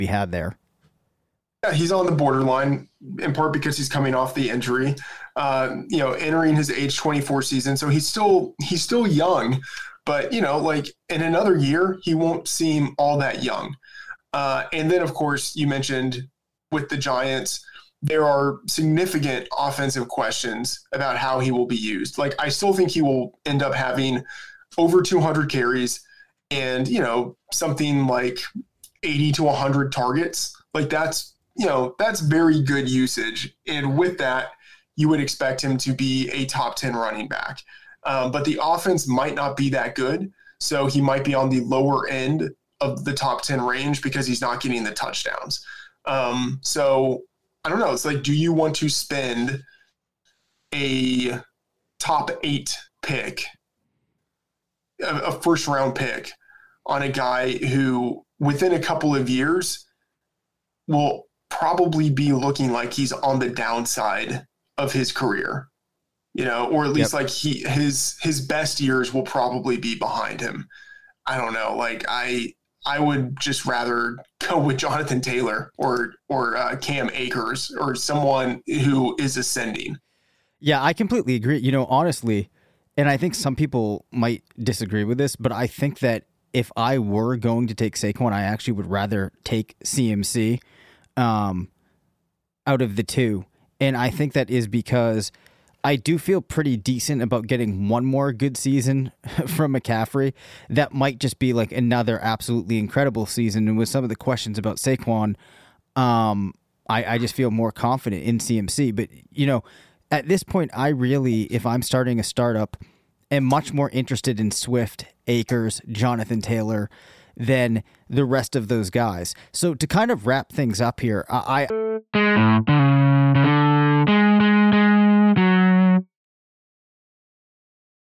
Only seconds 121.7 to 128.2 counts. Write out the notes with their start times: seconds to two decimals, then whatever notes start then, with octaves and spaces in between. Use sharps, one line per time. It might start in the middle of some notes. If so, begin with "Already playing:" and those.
Already playing: A3
122.15 G#3
122.36 A2
122.69 D3
122.79 C#3
123.35 C#3
123.44 D3
124.08 G#3
124.40 G#3
124.73 G#3
125.37 F#3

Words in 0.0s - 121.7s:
be had there. Yeah, he's on the borderline in part because he's coming off the injury. Uh, you know, entering his age 24 season, so he's still he's still young, but you know, like in another year, he won't seem all that young. Uh, and then, of course, you mentioned with the Giants, there are significant offensive questions about how he will be used. Like, I still think he will end up having over 200 carries and you know something like 80 to 100 targets. Like that's you know, that's very good usage. And with that, you would expect him to be a top 10 running back. Um, but the offense might not be that good. So he might be on the lower end of the top 10 range because he's not getting the touchdowns. Um, so I don't know. It's like, do you want to spend a top eight pick, a, a first round pick, on a guy who within a couple of years will probably be looking like he's on the downside of his career you know or at least yep. like he his his best years will probably be behind him i don't know like i i would just rather go with jonathan taylor or or uh, cam akers or someone who is ascending yeah i completely agree you know honestly and i think some people might disagree with this but i think that if i were going to take saquon i actually would rather take cmc um, out of the two. And I think that is because I do feel pretty decent about getting one more good season from McCaffrey. That might just be like another absolutely incredible season. And with some of the questions about Saquon, um, I, I just feel more confident in CMC. But, you know, at this point, I really, if I'm starting a startup, am much more interested in Swift, Akers, Jonathan Taylor than the rest of those guys. So to kind of wrap things up here, I,